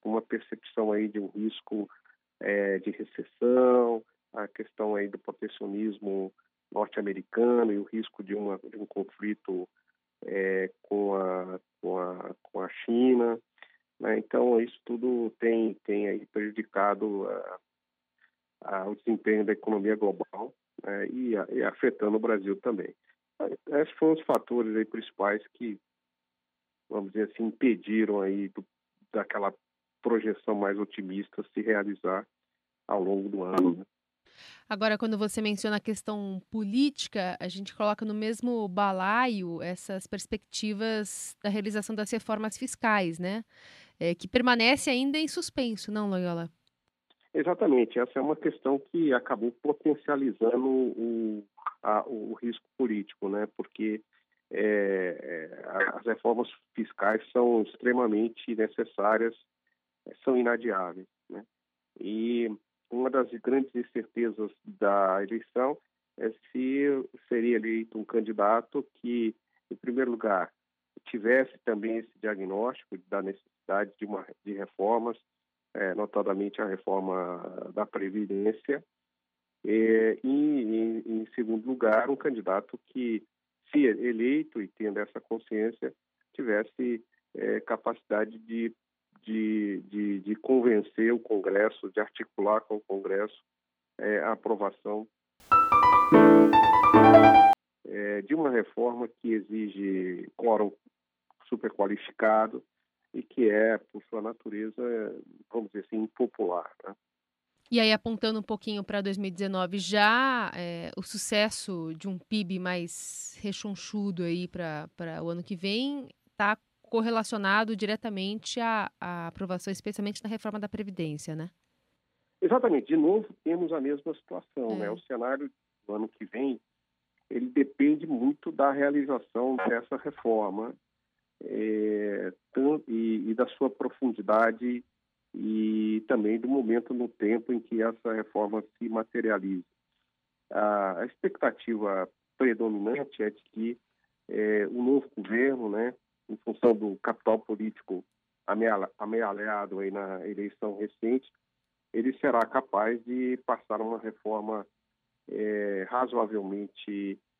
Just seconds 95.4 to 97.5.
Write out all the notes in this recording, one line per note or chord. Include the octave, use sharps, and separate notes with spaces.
E6
D6
B5
D6
E3 A3 D4
A5
A5
B5
D6
A2 A3 D4 A5
G5
E5
G5
G5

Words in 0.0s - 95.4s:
uma percepção aí de um risco é, de recessão, a questão aí do protecionismo norte-americano e o risco de, uma, de um conflito é, com, a, com, a, com a China. Né? Então, isso tudo tem, tem aí prejudicado a, a, o desempenho da economia global né? e, e, afetando o Brasil também. Esses foram os fatores aí principais que vamos dizer assim, impediram aí do, daquela projeção mais otimista se realizar ao longo do ano. Né? Agora, quando você menciona a questão política, a gente coloca no mesmo balaio essas perspectivas da realização das reformas fiscais, né? É, que permanece ainda em suspenso, não, Loyola? Exatamente. Essa é uma questão que acabou potencializando o, a, o risco político, né? Porque é, é as reformas fiscais são extremamente necessárias, são inadiáveis. Né? E uma das grandes incertezas da eleição é se seria eleito um candidato que, em primeiro lugar, tivesse também esse diagnóstico da necessidade de, uma, de reformas, é, notadamente a reforma da Previdência, e, em, em segundo lugar, um candidato que, se eleito e tendo essa consciência, tivesse é, capacidade de de, de, de convencer o Congresso, de articular com o Congresso é, a aprovação